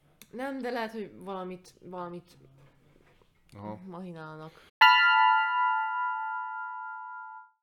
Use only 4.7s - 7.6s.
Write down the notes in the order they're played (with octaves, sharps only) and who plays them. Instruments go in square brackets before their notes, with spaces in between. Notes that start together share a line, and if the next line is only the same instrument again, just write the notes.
[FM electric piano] A5 B5 F6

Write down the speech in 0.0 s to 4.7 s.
Nem, de lehet, hogy valamit, valamit Aha. mahinálnak